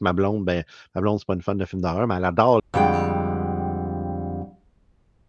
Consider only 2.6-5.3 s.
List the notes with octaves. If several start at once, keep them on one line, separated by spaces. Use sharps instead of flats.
F2 D3 G3 G#3 G5